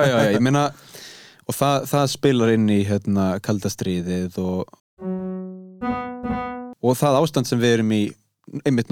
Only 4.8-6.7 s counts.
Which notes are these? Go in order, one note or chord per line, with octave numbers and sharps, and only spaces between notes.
F#3
B3
B3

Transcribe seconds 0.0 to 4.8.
já, já, ég meina og það, það spilar inn í hérna, kaldastríðið og,